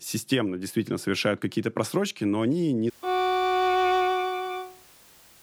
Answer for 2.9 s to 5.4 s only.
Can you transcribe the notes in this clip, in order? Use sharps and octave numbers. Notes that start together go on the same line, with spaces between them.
F#4 D6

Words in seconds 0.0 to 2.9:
системно действительно совершают какие-то просрочки, но они не